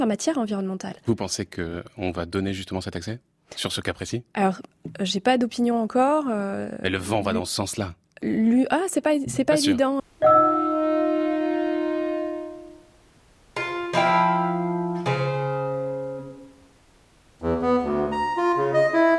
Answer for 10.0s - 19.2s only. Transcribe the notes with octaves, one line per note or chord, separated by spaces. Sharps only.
D#4 F4 D#5 F#5 E6
F4
F3 E4 F5 G5
C#3 C5
E2
B3
D2
A#5
F4
C#3
D#5
E4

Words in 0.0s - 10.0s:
en matière environnementale. Vous pensez qu'on va donner justement cet accès? Sur ce cas précis Alors, j'ai pas d'opinion encore. Euh, Mais le vent va dans ce sens-là. ah, c'est pas c'est pas, évident.